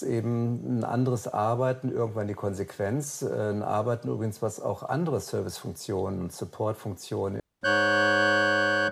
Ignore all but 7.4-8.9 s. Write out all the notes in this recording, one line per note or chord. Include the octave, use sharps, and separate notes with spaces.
G#2 C#5 F#6 G6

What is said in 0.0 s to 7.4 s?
eben ein anderes Arbeiten irgendwann die Konsequenz. Äh, ein Arbeiten übrigens, was auch andere Servicefunktionen und Supportfunktionen